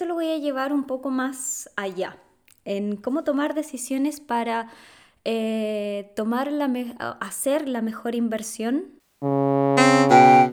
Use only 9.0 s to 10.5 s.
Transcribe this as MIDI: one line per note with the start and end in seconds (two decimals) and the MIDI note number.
9.23 10.45 49
9.77 10.04 60
10.10 10.46 47
10.10 10.42 79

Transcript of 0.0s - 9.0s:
lo voy a llevar un poco más allá, en cómo tomar decisiones para eh, tomar la hacer la mejor inversión